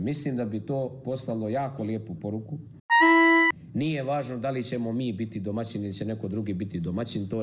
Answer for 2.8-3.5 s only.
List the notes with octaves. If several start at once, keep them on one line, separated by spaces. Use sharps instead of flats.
A#5
E4 B5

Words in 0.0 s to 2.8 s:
Mislim da bi to poslalo jako lijepu poruku